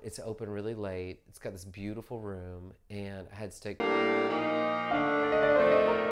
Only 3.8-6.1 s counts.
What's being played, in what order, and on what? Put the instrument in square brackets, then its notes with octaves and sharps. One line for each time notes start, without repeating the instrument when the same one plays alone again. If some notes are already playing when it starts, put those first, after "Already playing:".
Already playing: [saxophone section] A2 G3 A#3 D4
A#2 F3 A#3 D#4
[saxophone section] D3 A3 D4 [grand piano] F5
[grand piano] D5
D#5
D5
[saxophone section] F2 D#3 A3 [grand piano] C5
[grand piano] D#5
A#4